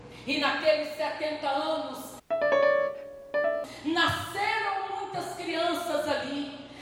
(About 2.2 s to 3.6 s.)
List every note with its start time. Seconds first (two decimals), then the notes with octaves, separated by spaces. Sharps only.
2.30 E5
2.41 D5
2.52 C#5
2.63 D5
3.34 D5
3.44 E5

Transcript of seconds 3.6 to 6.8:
nasceram muitas crianças ali.